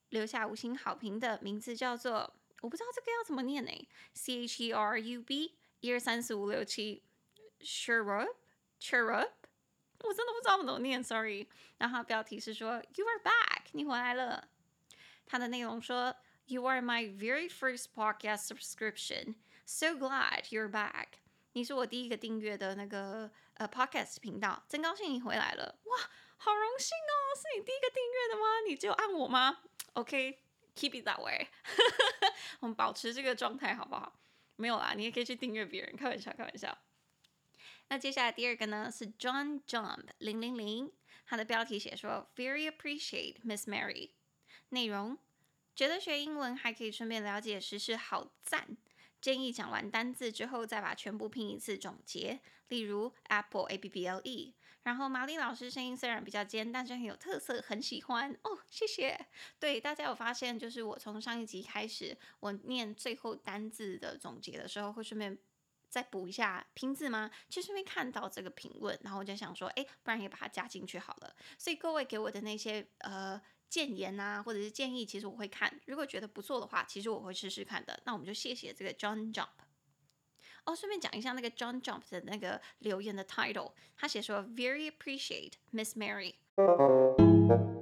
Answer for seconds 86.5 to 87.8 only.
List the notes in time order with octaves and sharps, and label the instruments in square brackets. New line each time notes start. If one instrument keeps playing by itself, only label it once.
[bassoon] G3
F3
C#3
C3
[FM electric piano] G#2 F3 G#3 E4 G#4
[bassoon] A#2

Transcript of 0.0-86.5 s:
留下五星好评的名字叫做，我不知道这个要怎么念呢？C H E R U B 一二三四五六七，Cherub，Cherub，我真的不知道怎么念，Sorry。然后标题是说 You are back，你回来了。它的内容说 You are my very first podcast subscription，so glad you're back。你是我第一个订阅的那个呃 podcast 频道，真高兴你回来了。哇，好荣幸哦，是你第一个订阅的吗？你就按我吗？OK，keep it that way。我们保持这个状态好不好？没有啦，你也可以去订阅别人，开玩笑，开玩笑。那接下来第二个呢是 John Jump 零零零，它的标题写说 Very appreciate Miss Mary。内容觉得学英文还可以顺便了解时事，好赞。建议讲完单字之后再把全部拼一次总结，例如 apple a p p l e。然后玛丽老师声音虽然比较尖，但是很有特色，很喜欢哦，谢谢。对，大家有发现，就是我从上一集开始，我念最后单字的总结的时候，会顺便再补一下拼字吗？其实没看到这个评论，然后我就想说，哎，不然也把它加进去好了。所以各位给我的那些呃。建言啊，或者是建议，其实我会看。如果觉得不错的话，其实我会试试看的。那我们就谢谢这个 John Jump。哦，顺便讲一下那个 John Jump 的那个留言的 title，他写说 Very appreciate Miss Mary。